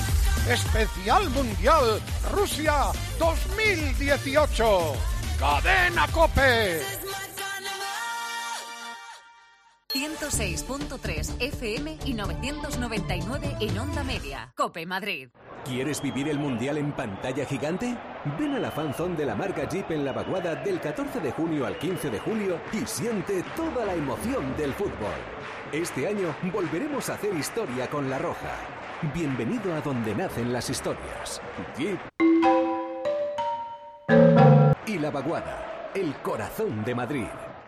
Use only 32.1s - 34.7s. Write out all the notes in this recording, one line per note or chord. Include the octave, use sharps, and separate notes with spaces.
E4
C5 G5 B5
D5
A#5
E3 A#3 A4 C5 C#5
D3 G#3 A#4 C5 G5